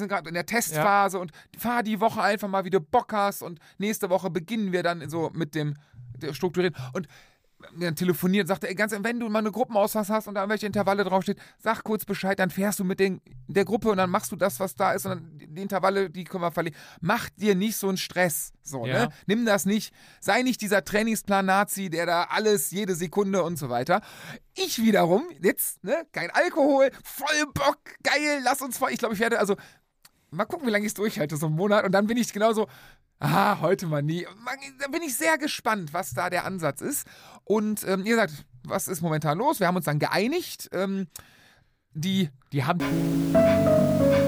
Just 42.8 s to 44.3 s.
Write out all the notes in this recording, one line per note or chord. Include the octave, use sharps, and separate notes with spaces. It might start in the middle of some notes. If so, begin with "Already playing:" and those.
Already playing: C#3
E3
C#3
G1 E5
D3
D#5
G1
F#2 C#5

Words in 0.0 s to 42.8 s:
sind gerade in der Testphase und fahr die Woche einfach mal, wie du Bock hast. Und nächste Woche beginnen wir dann so mit dem der Strukturieren. Und dann telefoniert, sagt er, ganz, wenn du mal eine Gruppenausfass hast und da welche Intervalle draufsteht, sag kurz Bescheid, dann fährst du mit den, der Gruppe und dann machst du das, was da ist und dann die die Intervalle, die können wir verlegen. Mach dir nicht so einen Stress, so, Ja. ne? Nimm das nicht, sei nicht dieser Trainingsplan-Nazi, der da alles, jede Sekunde und so weiter. Ich wiederum, jetzt, ne, kein Alkohol, voll Bock, geil, lass uns voll, ich glaube, ich werde, also, mal gucken, wie lange ich es durchhalte, so einen Monat und dann bin ich genauso, ah, heute mal nie. Da bin ich sehr gespannt, was da der Ansatz ist. Und ähm, ihr sagt, was ist momentan los? Wir haben uns dann geeinigt. Ähm, die, Die haben